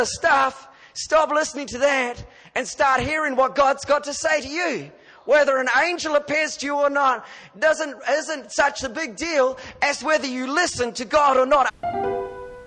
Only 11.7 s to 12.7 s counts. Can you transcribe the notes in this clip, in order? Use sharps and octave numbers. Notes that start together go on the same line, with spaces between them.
F5
G4
B4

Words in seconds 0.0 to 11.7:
of stuff, stop listening to that and start hearing what God's got to say to you. Whether an angel appears to you or not doesn't, isn't such a big deal as whether you listen to God or not.